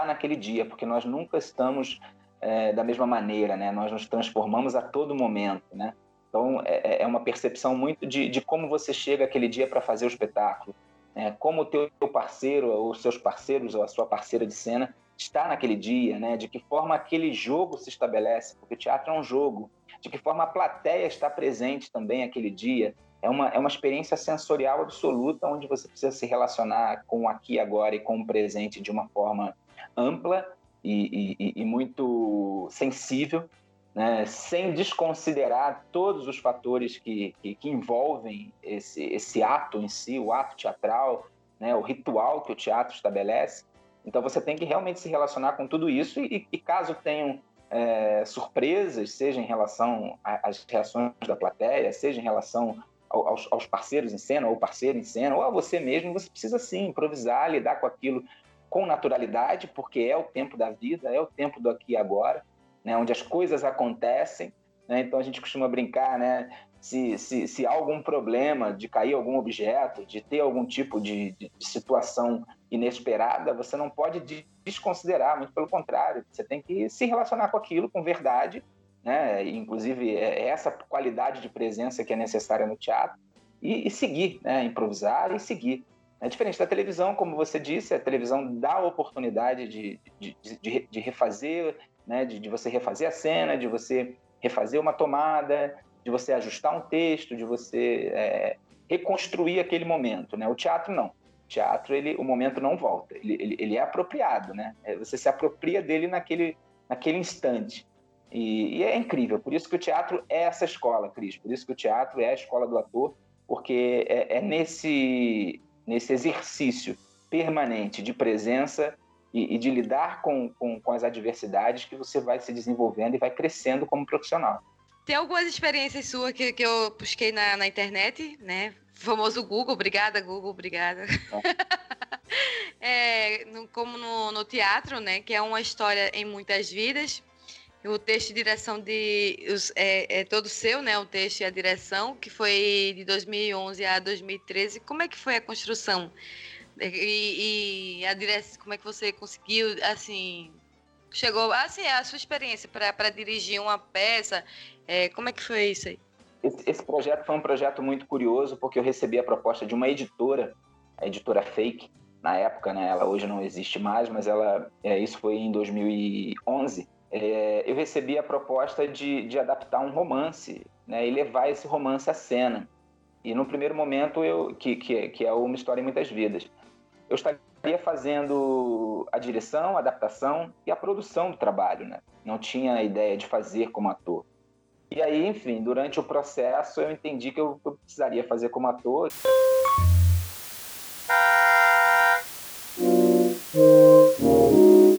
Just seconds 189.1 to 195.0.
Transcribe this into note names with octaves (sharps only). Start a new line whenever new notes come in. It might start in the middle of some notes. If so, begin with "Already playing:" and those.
C5
C#6
F2
B4 F5 G5 A#5
F#3 B3 D4 F4
D#3 C5
D#2 A#2 C#3
G#3 C#4 D#4 E4 F#4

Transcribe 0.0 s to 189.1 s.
naquele dia, porque nós nunca estamos é, da mesma maneira, né? Nós nos transformamos a todo momento, né? Então é, é, é uma percepção muito de, de como você chega aquele dia para fazer o espetáculo, né? como o teu parceiro, ou seus parceiros, ou a sua parceira de cena está naquele dia, né? De que forma aquele jogo se estabelece, porque o teatro é um jogo. De que forma a plateia está presente também aquele dia. É uma, é uma experiência sensorial absoluta, onde você precisa se relacionar com o aqui agora e com o presente de uma forma ampla e, e, e muito sensível, né? sem desconsiderar todos os fatores que, que, que envolvem esse, esse ato em si, o ato teatral, né? o ritual que o teatro estabelece. Então você tem que realmente se relacionar com tudo isso e, e caso tenham é, surpresas, seja em relação às reações da plateia, seja em relação aos, aos, parceiros em cena, ou parceiro em cena, ou a você mesmo, você precisa sim improvisar, lidar com aquilo com naturalidade, porque é o tempo da vida, é o tempo do aqui e agora, né, onde as coisas acontecem. Né, então a gente costuma brincar, né? Se, se, se há algum problema de cair algum objeto, de ter algum tipo de, de, situação inesperada, você não pode desconsiderar, muito pelo contrário, você tem que se relacionar com aquilo com verdade, né? Inclusive é, é essa qualidade de presença que é necessária no teatro e, e seguir, né? Improvisar e seguir. É diferente da televisão, como você disse, a televisão dá a oportunidade de, de, de, de refazer, né? De, de você refazer a cena, de você refazer uma tomada, de você ajustar um texto, de você é, reconstruir aquele momento, né? O teatro não teatro, ele, o momento não volta, ele, ele, ele é apropriado, né? É, você se apropria dele naquele, naquele instante. E, e, é incrível, por isso que o teatro é essa escola, Cris, por isso que o teatro é a escola do ator, porque é, é nesse, nesse exercício permanente de presença e, e de lidar com, com, com as adversidades que você vai se desenvolvendo e vai crescendo como profissional. Tem algumas experiências suas que, que eu busquei na, na internet, né? Famoso Google, obrigada, Google, obrigada. é, no, como no, no, teatro, né? Que é uma história em muitas vidas. O texto de direção de os, é, é, todo seu, né? O texto e a direção, que foi de 2011 a 2013. Como é que foi a construção? E, e a direção, como é que você conseguiu, assim, chegou, assim, a sua experiência para dirigir uma peça? É, como é que foi isso aí? Esse, esse, projeto foi um projeto muito curioso, porque eu recebi a proposta de uma editora, a editora Fake, na época, né? Ela hoje não existe mais, mas ela, é, isso foi em 2011. É, eu recebi a proposta de, de adaptar um romance, né? E levar esse romance à cena. E no primeiro momento, eu, que, que, que é uma história em muitas vidas, eu estaria fazendo a direção, a adaptação e a produção do trabalho, né? Não tinha a ideia de fazer como ator. E aí, enfim, durante o processo eu entendi que eu, eu precisaria fazer como ator,